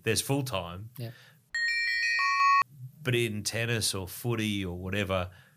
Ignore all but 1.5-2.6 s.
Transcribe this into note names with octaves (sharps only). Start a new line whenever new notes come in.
A#6
D7
B6
D#7
C#6
C#6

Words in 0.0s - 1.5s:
There's full time, Yeah.